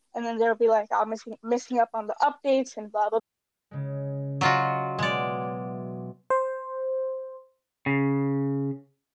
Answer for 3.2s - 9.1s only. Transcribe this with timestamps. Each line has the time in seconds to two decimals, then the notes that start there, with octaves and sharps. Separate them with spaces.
3.71 C#3 G#3
4.41 F#3 F4 F#4 D5 D#5
4.99 B2 E3 F#3 G#3 D5
6.30 C5
7.86 C#3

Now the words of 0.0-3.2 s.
and then they'll be like, I'm missing missing up on the updates and blah blah